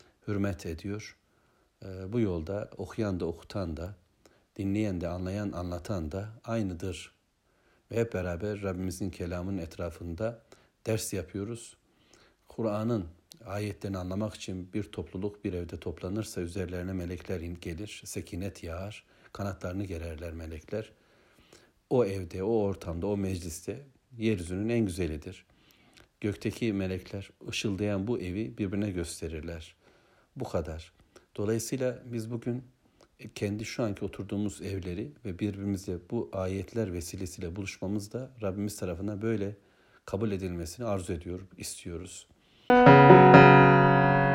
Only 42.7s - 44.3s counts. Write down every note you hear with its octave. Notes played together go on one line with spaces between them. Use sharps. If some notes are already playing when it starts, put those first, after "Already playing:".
Already playing: B3
C#3
F#3
C#3